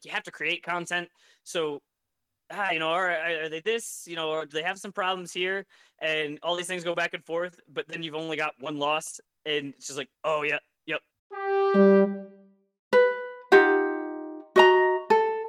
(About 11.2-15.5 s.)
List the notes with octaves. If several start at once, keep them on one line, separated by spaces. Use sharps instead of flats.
G4
G3
B4
D#4 F4 G4 F#5
F#4 D#5 A#5
A4